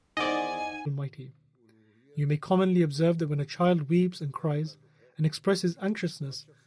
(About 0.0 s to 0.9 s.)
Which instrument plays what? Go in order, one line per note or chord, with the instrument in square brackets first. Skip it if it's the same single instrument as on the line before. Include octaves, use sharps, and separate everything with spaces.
[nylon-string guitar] E2 D#3 C5 [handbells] D#4 F#5 [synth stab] D5 D#5 [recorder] G#5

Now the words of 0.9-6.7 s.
Almighty. You may commonly observe that when a child weeps and cries and expresses anxiousness,